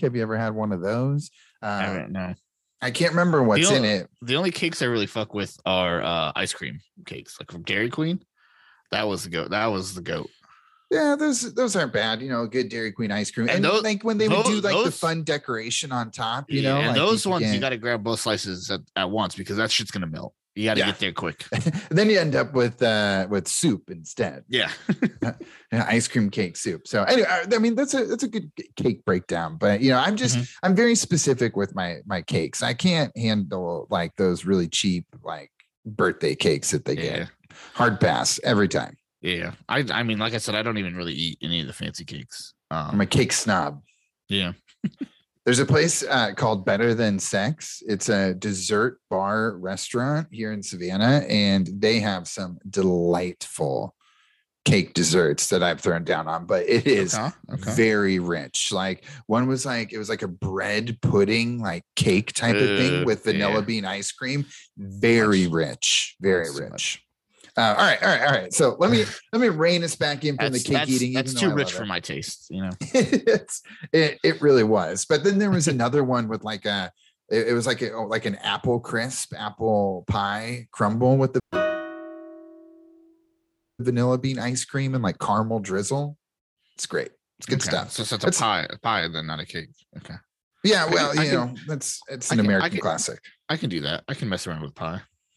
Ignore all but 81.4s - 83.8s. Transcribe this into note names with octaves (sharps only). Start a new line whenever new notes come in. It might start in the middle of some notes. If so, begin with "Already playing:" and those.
E4 F#4 D#5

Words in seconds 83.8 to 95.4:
vanilla bean ice cream and like caramel drizzle it's great it's good Okay, stuff So, so it's a pie, a pie, then not a cake. Okay. yeah I well can- I you can- know that's it's an can- I american can- classic I can do that. I can mess around with pie.